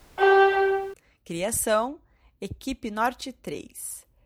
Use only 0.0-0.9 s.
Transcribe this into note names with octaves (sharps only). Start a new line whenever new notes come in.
G4